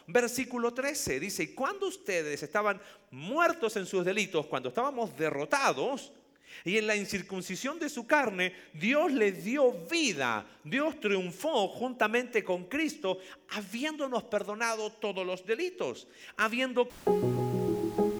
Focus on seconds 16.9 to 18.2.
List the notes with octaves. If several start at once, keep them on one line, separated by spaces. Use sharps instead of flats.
F#3 G#4
B2
B2
F#3
A2
A2
G#3 G#4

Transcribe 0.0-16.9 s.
versículo 13. Dice, y cuando ustedes estaban muertos en sus delitos, cuando estábamos derrotados, y en la incircuncisión de su carne, Dios les dio vida. Dios triunfó juntamente con Cristo, habiéndonos perdonado todos los delitos, habiendo